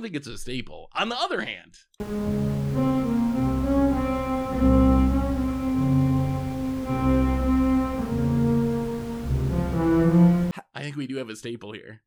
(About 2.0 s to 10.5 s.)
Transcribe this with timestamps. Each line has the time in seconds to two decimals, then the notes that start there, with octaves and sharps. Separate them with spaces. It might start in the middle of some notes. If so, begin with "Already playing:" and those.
Already playing: G#3
2.18 E2 C#3
2.75 C4
3.04 A#3
3.34 C2 C3 C4
3.64 C#4
3.93 C4
4.52 C2 A#2 C4
5.11 C#4
5.40 C4
5.69 F2 C#3
6.86 C2 C3 C4
7.44 C4
8.04 E2 C#3 A#3
9.21 C#2 C3
9.51 F3
9.80 E3
10.09 F3